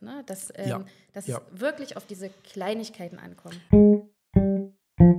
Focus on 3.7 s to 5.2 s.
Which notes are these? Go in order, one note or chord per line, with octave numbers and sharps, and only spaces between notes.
G#3
G3
F3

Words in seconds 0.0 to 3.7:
Ne? Dass, ähm, Ja. dass Ja. es wirklich auf diese Kleinigkeiten ankommt.